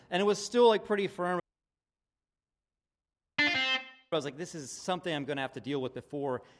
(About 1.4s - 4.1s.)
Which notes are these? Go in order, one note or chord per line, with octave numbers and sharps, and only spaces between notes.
D4
F4
C4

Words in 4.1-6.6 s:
I was like, this is something I'm going to have to deal with before